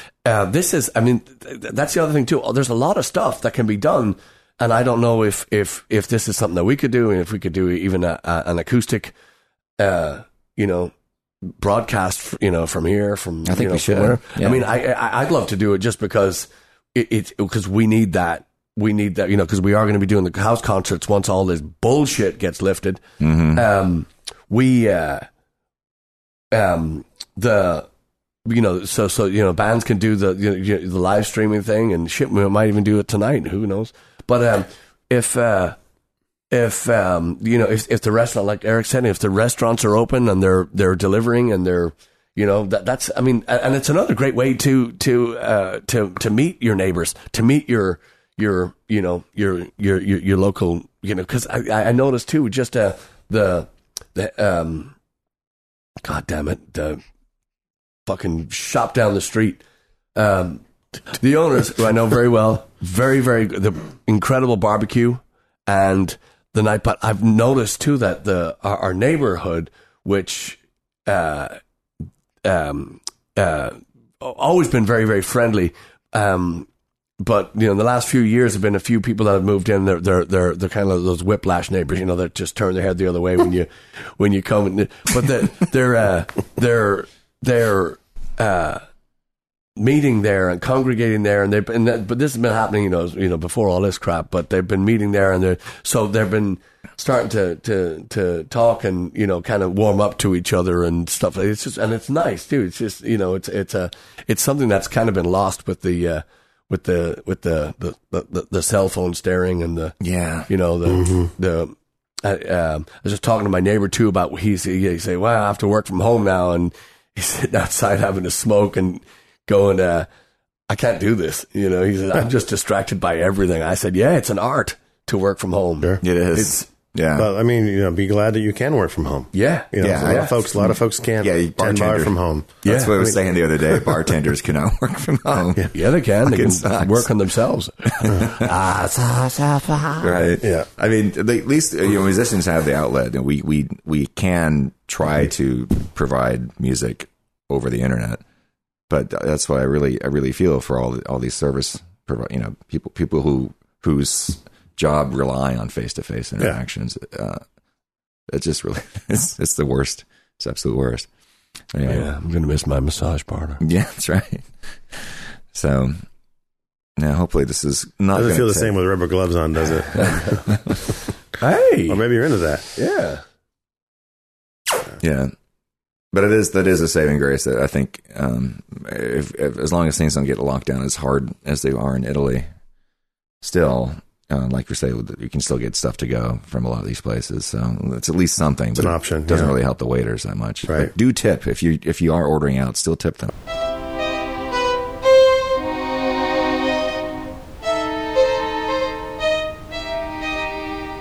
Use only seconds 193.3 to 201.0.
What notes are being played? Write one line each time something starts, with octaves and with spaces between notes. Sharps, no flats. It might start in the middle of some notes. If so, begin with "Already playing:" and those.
C4 E4 G4 E5
D#5
B4
C5
C4 D#4 F#4
D#5
D#4 A4 E5
C5
C5
D#5
D#4 G4 E5
D#5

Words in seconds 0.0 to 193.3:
uh, this is, I mean, th- th- that's the other thing too. There's a lot of stuff that can be done, and I don't know if if if this is something that we could do, and if we could do even a, a, an acoustic, uh, you know. Broadcast, you know, from here, from I think you know, we should. Yeah. I mean, I, I I'd love to do it just because it it because we need that we need that you know because we are going to be doing the house concerts once all this bullshit gets lifted. Um, we uh, um the you know so so you know bands can do the you know, the live streaming thing and shit we might even do it tonight who knows but um if uh if um you know if if the restaurant like Eric said if the restaurants are open and they're they're delivering and they're you know that that's I mean and it's another great way to to uh to to meet your neighbors to meet your your you know your your your, your local you know because I I noticed too just uh the the um god damn it the fucking shop down the street. Um the owners who I know very well very very the incredible barbecue and the night but I've noticed too that the our, our neighborhood which uh um uh always been very very friendly um but you know, in the last few years, have been a few people that have moved in. They're they're they're, they're kind of those whiplash neighbors, you know, that just turn their head the other way when you when you come. But they're they're uh, they're they're uh, meeting there and congregating there, and they've been. But this has been happening, you know, you know, before all this crap. But they've been meeting there, and they're so they've been starting to to to talk and you know, kind of warm up to each other and stuff. It's just and it's nice too. It's just you know, it's it's a it's something that's kind of been lost with the. Uh, with the with the the, the the cell phone staring and the Yeah. you know the the I, um, I was just talking to my neighbor too about he's he, he say well I have to work from home now. And he's sitting outside having a smoke and going uh, I can't do this. You know he said I'm just distracted by everything. I said yeah it's an art to work from home. Sure. It is. It's- yeah. But I mean, you know, be glad that you can work from home. yeah You know, Yeah, a lot yeah. of folks, a lot of folks can't Yeah, tend bar bartender. from home. That's Yeah. what I was I mean- saying the other day. Bartenders cannot work from home. yeah they can they can sucks. work on themselves sa- sa- fa. Right. Yeah. I mean, at least uh, you know, musicians have the outlet, and we we we can try to provide music over the internet. But that's what I really I really feel for all all these service provi- you know people people who whose job rely on face to face interactions. Uh, it's just really it's it's the worst. It's absolute worst. Anyway, yeah I'm gonna miss my massage parlor yeah, that's right. So. Now, hopefully, this is not. Doesn't feel the take- same with rubber gloves on, does it? hey or maybe you're into that. yeah Yeah, but it is that is a saving grace that I think um, if, if as long as things don't get locked down as hard as they are in Italy, still, uh, like you say, you can still get stuff to go from a lot of these places. So it's at least something. It's but an it option, Doesn't yeah. really help the waiters that much. Right. But do tip if you if you are ordering out, still tip them.